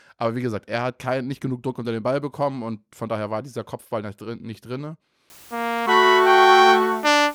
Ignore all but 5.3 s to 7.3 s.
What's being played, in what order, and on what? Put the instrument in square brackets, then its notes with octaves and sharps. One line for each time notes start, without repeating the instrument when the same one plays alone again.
[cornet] A#3
[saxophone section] A3 F#4 [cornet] B5
[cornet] G5
D4